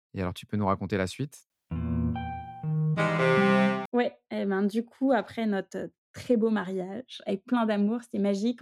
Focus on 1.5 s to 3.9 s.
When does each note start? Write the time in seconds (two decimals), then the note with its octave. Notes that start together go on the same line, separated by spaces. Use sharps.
1.71 E2 A#2
2.16 G5
2.63 D#3
2.97 G#2 E3 G3 G#3
3.18 C3
3.37 G3 C5 G5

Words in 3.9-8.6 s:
Ouais. Et eh ben, du coup, après notre très beau mariage avec plein d'amour, c'était magique.